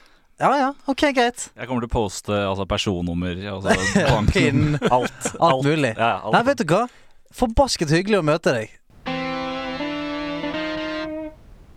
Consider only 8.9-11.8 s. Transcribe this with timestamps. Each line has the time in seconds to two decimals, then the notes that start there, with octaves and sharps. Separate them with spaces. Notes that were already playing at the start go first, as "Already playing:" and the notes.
9.07 E3 C4
9.80 D4
10.43 D4
10.54 F3 D#4
10.77 F3